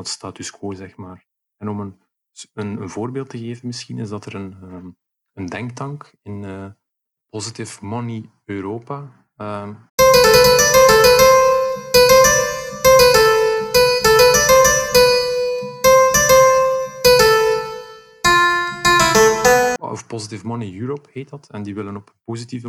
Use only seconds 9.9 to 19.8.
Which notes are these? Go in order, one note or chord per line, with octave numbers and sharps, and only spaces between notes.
C5
B4
A4
B4
B4
D5
C5
A4
B4
C5
B4
C5
D5
C5
B4
A4
B4
A4
B4
D5
C5
D5
B4
C5
D5
C5
B4
A4
F4
F4
E4
A3
B3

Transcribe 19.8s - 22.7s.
of Positive Money Europe heet dat. En die willen op een positieve